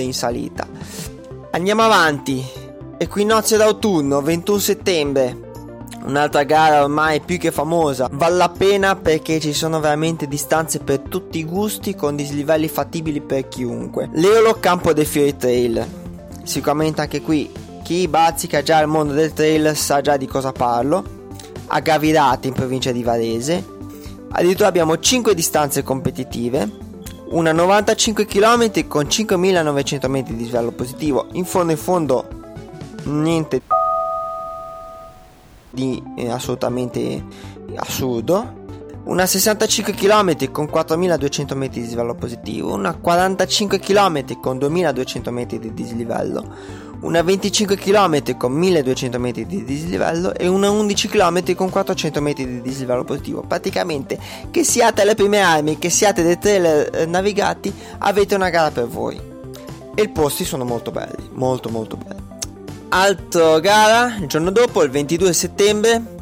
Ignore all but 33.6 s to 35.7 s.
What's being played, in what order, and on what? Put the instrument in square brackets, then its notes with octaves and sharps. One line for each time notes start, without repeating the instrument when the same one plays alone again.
[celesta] E5 F#5 D#6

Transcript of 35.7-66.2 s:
di eh, assolutamente assurdo, una 65 km con 4200 metri di dislivello positivo, una 45 km con 2200 metri di dislivello, una 25 km con 1200 metri di dislivello e una 11 km con 400 metri di dislivello positivo. Praticamente, che siate alle prime armi, che siate dei trailer eh, navigati, avete una gara per voi. E i posti sono molto belli, molto molto belli. Altra gara, il giorno dopo, il 22 settembre,